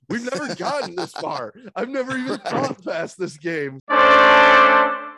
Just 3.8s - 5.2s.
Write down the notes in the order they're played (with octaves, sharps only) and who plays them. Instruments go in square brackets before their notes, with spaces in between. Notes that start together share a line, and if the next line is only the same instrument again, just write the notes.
[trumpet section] A3 C#4 D4 A4 C5 D5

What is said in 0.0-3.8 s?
We've never gotten this far. I've never even thought past this game.